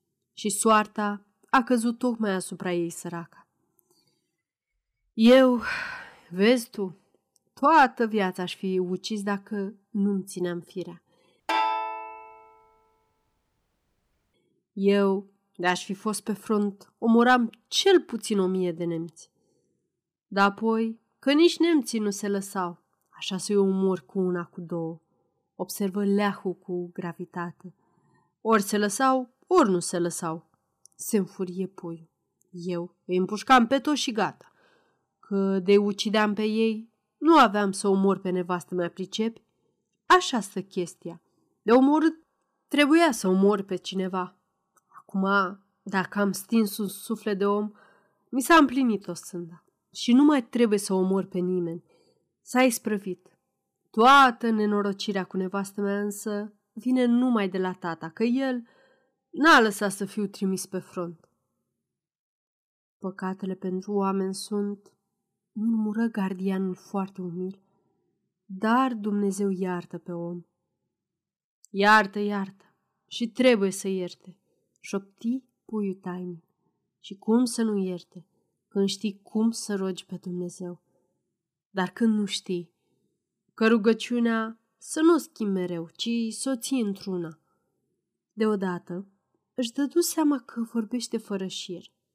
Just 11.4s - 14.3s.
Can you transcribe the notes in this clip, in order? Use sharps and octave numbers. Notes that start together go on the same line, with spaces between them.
E4 G4 A4